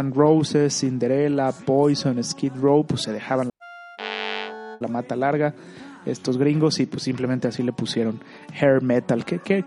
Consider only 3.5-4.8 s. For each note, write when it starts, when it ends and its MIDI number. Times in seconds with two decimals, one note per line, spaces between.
3.61 3.95 77
3.99 4.50 43
3.99 4.74 57
3.99 4.74 78
3.99 4.74 80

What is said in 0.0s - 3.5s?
N' Roses, Cinderella, Poison, Skid Row, pues se dejaban